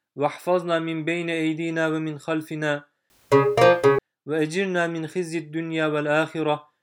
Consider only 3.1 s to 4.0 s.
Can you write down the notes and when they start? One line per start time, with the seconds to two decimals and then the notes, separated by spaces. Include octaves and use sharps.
3.32 C#3
3.57 F3 A#3
3.84 C#3